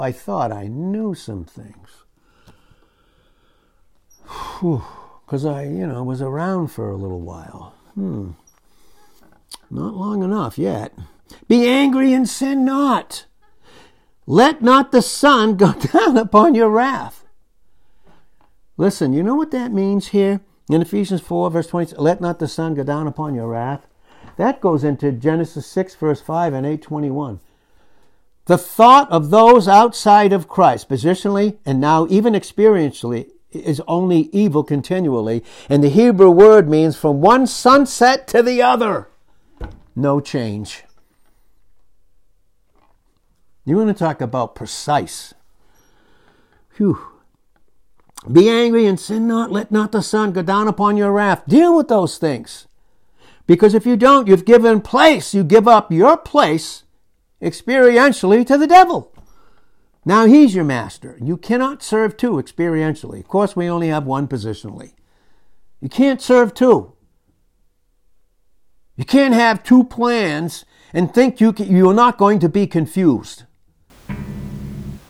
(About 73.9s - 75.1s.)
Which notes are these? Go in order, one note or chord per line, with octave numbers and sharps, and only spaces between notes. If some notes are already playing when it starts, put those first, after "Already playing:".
D1 C#2 G3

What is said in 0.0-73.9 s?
I thought I knew some things. Because I, you know, was around for a little while. Hmm. Not long enough yet. Be angry and sin not. Let not the sun go down upon your wrath. Listen, you know what that means here in Ephesians 4, verse 20? Let not the sun go down upon your wrath. That goes into Genesis 6, verse 5 and 821. The thought of those outside of Christ, positionally and now even experientially, is only evil continually. And the Hebrew word means from one sunset to the other. No change. You want to talk about precise. Phew. Be angry and sin not. Let not the sun go down upon your wrath. Deal with those things. Because if you don't, you've given place. You give up your place experientially to the devil. Now he's your master. You cannot serve two experientially. Of course, we only have one positionally. You can't serve two. You can't have two plans and think you can, you're not going to be confused.